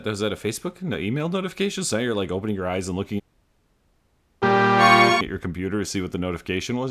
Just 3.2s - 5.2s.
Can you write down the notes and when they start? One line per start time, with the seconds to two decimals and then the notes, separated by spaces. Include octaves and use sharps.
4.43 A#2 G3 G4
4.79 F4 C#6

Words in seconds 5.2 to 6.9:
at your computer to see what the notification was,